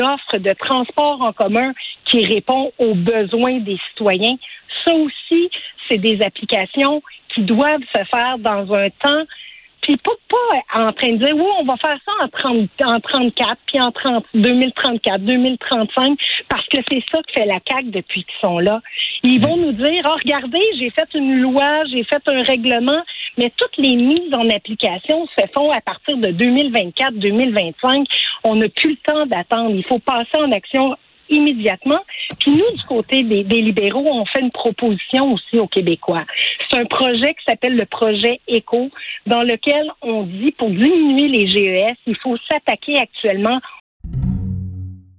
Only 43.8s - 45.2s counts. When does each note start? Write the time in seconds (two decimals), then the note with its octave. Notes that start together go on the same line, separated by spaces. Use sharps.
44.04 E3
44.13 C3
44.22 F#3
44.32 F#2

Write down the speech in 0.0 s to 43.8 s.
offre de transport en commun qui répond aux besoins des citoyens. Ça aussi, c'est des applications qui doivent se faire dans un temps puis pas, pas en train de dire, oui, on va faire ça en, 30, en 34, puis en 30, 2034, 2035, parce que c'est ça que fait la CAQ depuis qu'ils sont là. Ils vont nous dire, oh, regardez, j'ai fait une loi, j'ai fait un règlement, mais toutes les mises en application se font à partir de 2024, 2025. On n'a plus le temps d'attendre. Il faut passer en action immédiatement. Puis nous, du côté des, libéraux, on fait une proposition aussi aux Québécois. C'est un projet qui s'appelle le projet ECO, dans lequel on dit pour diminuer les GES, il faut s'attaquer actuellement